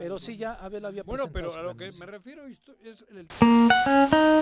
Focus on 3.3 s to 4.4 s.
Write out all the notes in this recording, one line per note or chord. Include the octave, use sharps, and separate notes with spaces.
A#3
F#5
C#4
D#4